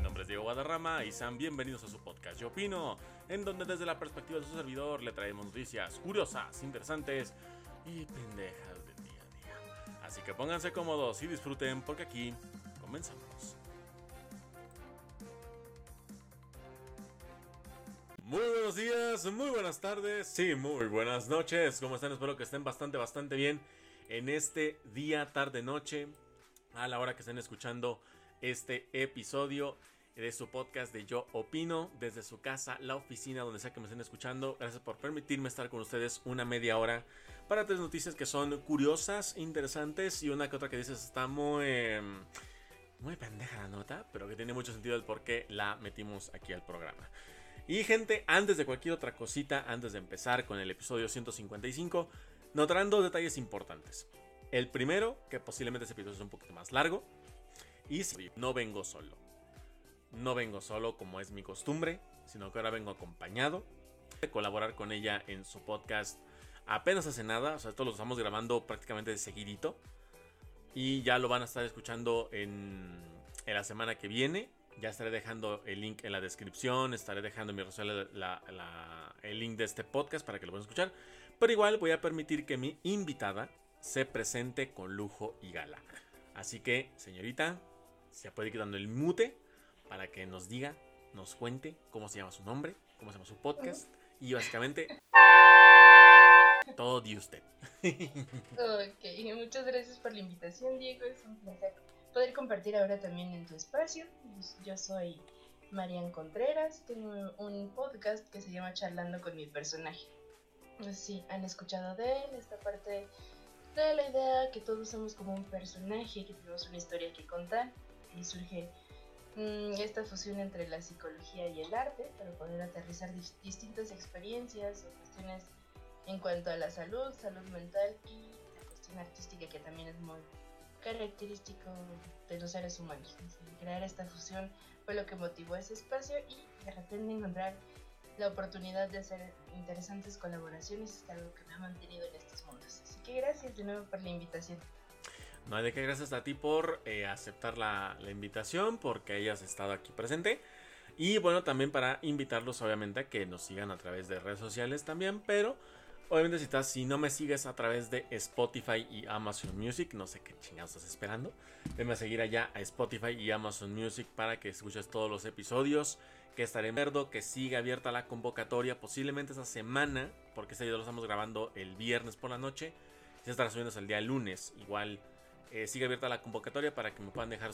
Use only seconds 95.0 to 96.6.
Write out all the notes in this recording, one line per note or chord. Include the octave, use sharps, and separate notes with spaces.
F#4 B4 C#5 G5 A5 C6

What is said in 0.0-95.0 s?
nombre es Diego Guadarrama y sean bienvenidos a su podcast Yo Opino, en donde desde la perspectiva de su servidor le traemos noticias curiosas, interesantes y pendejas día. Así que pónganse cómodos y disfruten porque aquí comenzamos. Muy buenos días, muy buenas tardes, sí, muy buenas noches. ¿Cómo están? Espero que estén bastante, bastante bien en este día, tarde, noche, a la hora que estén escuchando este episodio de su podcast de Yo Opino desde su casa, la oficina, donde sea que me estén escuchando. Gracias por permitirme estar con ustedes una media hora para tres noticias que son curiosas, interesantes y una que otra que dices está muy... em, muy pendeja la nota, pero que tiene mucho sentido el por qué la metimos aquí al programa. Y gente, antes de cualquier otra cosita, antes de empezar con el episodio 155, notarán dos detalles importantes. El primero, que posiblemente ese episodio es un poquito más largo, y no vengo solo. No vengo solo como es mi costumbre, sino que ahora vengo acompañado de colaborar con ella en su podcast apenas hace nada, o sea, esto lo estamos grabando prácticamente de seguidito y ya lo van a estar escuchando en, en la semana que viene. Ya estaré dejando el link en la descripción, estaré dejando en mi la- el link de este podcast para que lo puedan escuchar. Pero igual voy a permitir que mi invitada se presente con lujo y gala. Así que, señorita, se puede ir quitando el mute para que nos diga, nos cuente cómo se llama su nombre, cómo se llama su podcast y básicamente